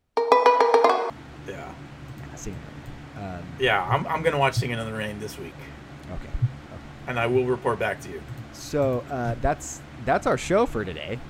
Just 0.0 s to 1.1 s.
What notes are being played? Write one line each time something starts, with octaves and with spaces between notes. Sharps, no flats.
A#4
B4
B4
A#4
A#4
F4
F#4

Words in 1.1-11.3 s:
Yeah. yeah, Singing in the Rain. Um, Yeah, I'm, I'm going to watch Singing in the Rain this week, okay. okay. and I will report back to you. So uh, that's that's our show for today.